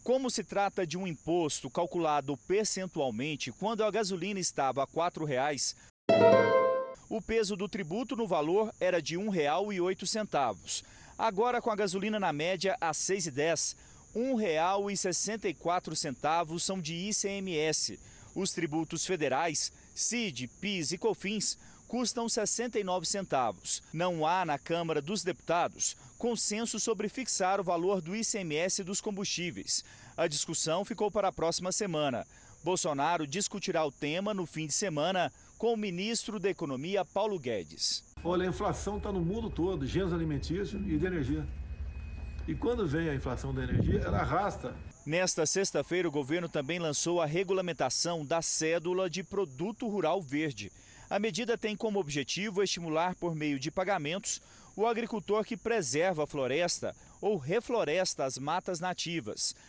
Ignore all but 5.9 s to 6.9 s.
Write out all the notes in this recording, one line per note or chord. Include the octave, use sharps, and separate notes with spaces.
E5
A#4
C5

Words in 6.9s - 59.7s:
o peso do tributo no valor era de R$ 1,08. Agora, com a gasolina na média a R$ 6,10, R$ 1,64 são de ICMS. Os tributos federais, CID, PIS e COFINS custam 69 centavos. Não há na Câmara dos Deputados consenso sobre fixar o valor do ICMS dos combustíveis. A discussão ficou para a próxima semana. Bolsonaro discutirá o tema no fim de semana com o ministro da Economia, Paulo Guedes. Olha, a inflação está no mundo todo, gêneros alimentícios e de energia. E quando vem a inflação da energia, ela arrasta. Nesta sexta-feira, o governo também lançou a regulamentação da cédula de produto rural verde. A medida tem como objetivo estimular, por meio de pagamentos, o agricultor que preserva a floresta ou refloresta as matas nativas.